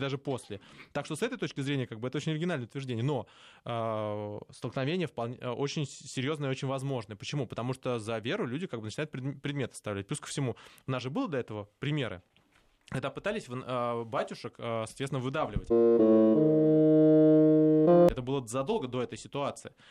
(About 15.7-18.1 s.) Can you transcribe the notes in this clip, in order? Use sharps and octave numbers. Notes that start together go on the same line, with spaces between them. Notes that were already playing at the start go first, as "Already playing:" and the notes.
Already playing: A#2
A2
D#3
F3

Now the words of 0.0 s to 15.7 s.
даже после. Так что с этой точки зрения как бы это очень оригинальное утверждение. Но э, столкновение вполне, очень серьезное и очень возможное. Почему? Потому что за веру люди как бы начинают предметы ставлять. Плюс ко всему, у нас же было до этого примеры когда пытались батюшек, соответственно, выдавливать.